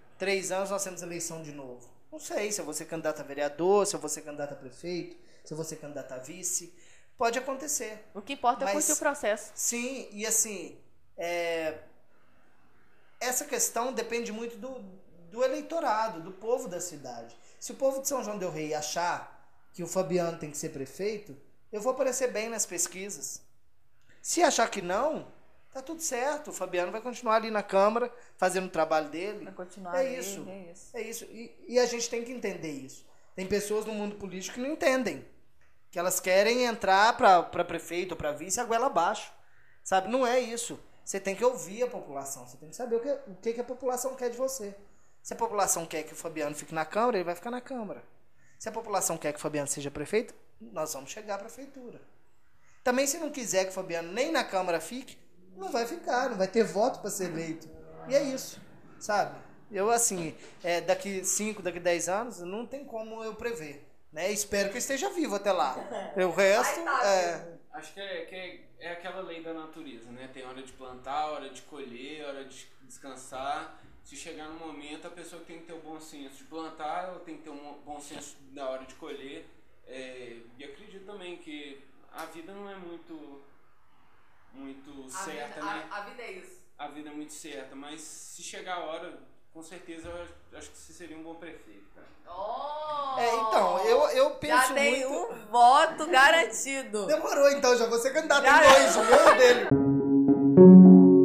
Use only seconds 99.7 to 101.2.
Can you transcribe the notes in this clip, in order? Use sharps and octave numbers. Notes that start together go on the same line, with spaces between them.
C#3
C#3
C#3
F#3
C#3